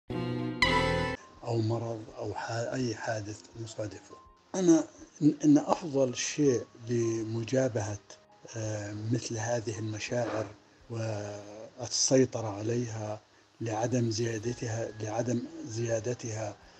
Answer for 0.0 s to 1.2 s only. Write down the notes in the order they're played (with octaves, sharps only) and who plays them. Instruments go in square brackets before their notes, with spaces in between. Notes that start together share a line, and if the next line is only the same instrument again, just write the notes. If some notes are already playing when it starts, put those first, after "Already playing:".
[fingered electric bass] B2 [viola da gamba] F3 [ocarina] D#4
[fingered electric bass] E1 [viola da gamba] C4 A4 B4 [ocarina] C5 [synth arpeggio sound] B5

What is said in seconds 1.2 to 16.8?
أو مرض أو أي حادث مصادفه أنا إن أفضل شيء لمجابهة آه، مثل هذه المشاعر والسيطرة عليها لعدم زيادتها لعدم زيادتها